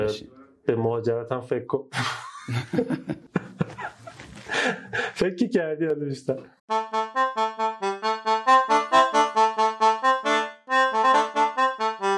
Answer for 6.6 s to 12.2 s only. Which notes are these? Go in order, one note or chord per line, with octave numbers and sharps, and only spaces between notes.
A3
A3
C4
A3
A3
G3
A3
A3
C4
A3 D4
C4 E4
A3 D4
A3
A3
A3
C4
A3 D4
C4
A3
C4
A3 D4
A3 D4
C4
A3
G3